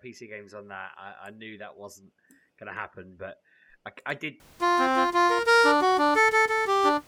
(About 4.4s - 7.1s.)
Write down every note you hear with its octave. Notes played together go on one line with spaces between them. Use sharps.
F4
C4
F4
F4
A#4
A#4
D4
F#4
D4
A4
A4
A4
G4
D4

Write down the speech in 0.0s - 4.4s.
PC games on that. I, I knew that wasn't going to happen, but I, I did